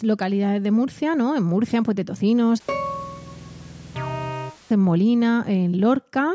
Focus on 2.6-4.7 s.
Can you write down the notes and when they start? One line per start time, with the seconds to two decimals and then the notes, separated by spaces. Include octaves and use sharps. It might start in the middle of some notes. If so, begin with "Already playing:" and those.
2.68 B1 E2 C#5
3.96 C3 D#4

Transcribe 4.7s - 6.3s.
en Molina, en Lorca